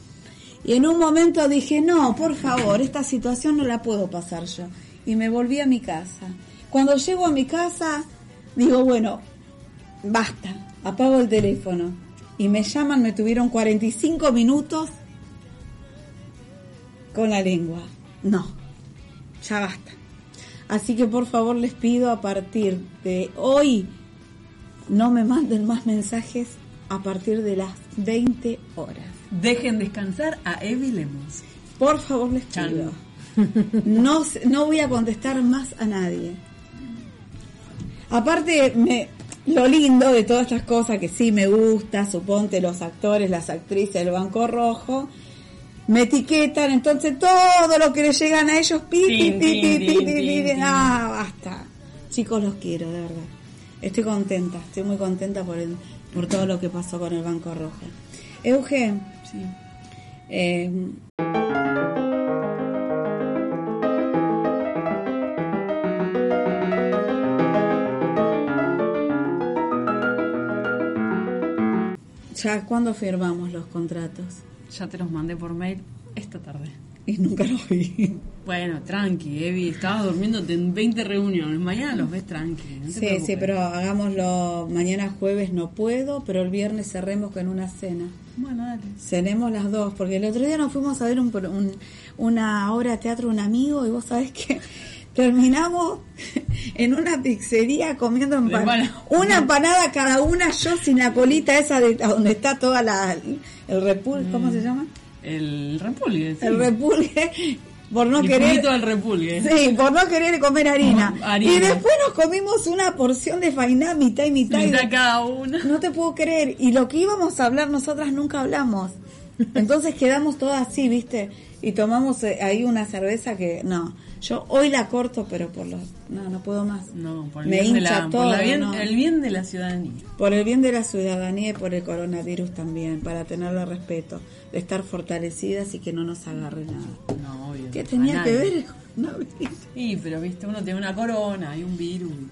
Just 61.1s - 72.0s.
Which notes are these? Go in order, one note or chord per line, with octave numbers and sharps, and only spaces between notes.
E3
A3 G5
C#3
F5
C#3
D5
E3
C4
D#4
D#3
G#3
C4
D#4
D#3
G#3
C4
E4
E3
A3
C4 D#5
E4
E3
A3
C4 D#5
D#4
E5
E3
G3 E5
C4
D#4
E3
G3
D#4
F#3
F#3
B3
D#4 F5
F#3
F5
F#3
E5
B3
G#3 D#5
C4
C3
E3
G#3
C4
C3
E3
A3 D#5
D4
C#3
E5
F3
A3 D5
D4
C#3
F3
B3 G#5
E4 A#5
B2 D#6
G#3 E6
B3 F6
E4
B2
G#3
B3 F6
E4
A2
F#3
B3
E4
A2
F#3